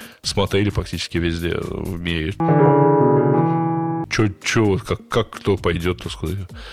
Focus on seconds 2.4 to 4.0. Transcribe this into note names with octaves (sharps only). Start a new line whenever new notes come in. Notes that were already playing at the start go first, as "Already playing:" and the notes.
Already playing: E3
D3
C#3
D3
C#3
B2
C#3
E3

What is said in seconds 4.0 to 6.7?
Че, че, как, как кто пойдет, так сказать,